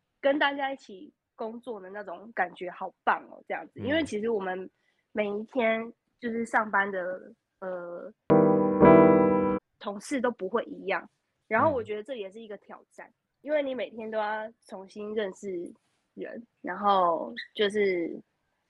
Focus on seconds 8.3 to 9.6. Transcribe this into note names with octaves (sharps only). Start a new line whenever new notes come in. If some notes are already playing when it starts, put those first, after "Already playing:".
Already playing: D#3 G3 B3 E4
D#3 G3 B3 E4